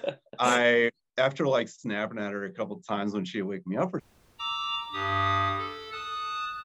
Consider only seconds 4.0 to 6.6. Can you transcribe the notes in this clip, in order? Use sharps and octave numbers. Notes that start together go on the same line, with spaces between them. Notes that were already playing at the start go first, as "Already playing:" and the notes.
A#5 D6 E6
G2 G4 D#6
A4
A5 D#6 F#6